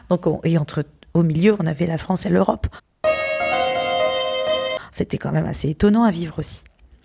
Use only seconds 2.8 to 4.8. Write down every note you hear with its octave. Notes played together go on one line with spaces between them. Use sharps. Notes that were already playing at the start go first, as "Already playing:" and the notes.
C#5 D#5
F5
C5 F#5
F5
D#5
C5 D#5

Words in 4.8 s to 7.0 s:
C'était quand même assez étonnant à vivre aussi.